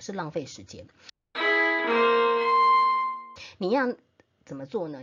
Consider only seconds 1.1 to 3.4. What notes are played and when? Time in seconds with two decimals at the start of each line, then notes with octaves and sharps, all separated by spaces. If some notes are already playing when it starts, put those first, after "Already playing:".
1.35 E4 G#4
1.86 A#3 C5
2.38 C6